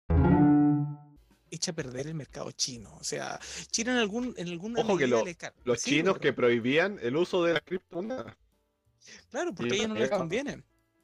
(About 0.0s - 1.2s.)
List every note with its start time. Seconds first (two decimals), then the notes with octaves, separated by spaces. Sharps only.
0.10 E2
0.17 C#3
0.24 F3
0.31 D3